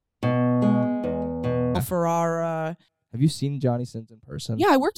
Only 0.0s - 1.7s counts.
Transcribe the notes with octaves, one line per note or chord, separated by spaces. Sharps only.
B2
G#3
E2
B2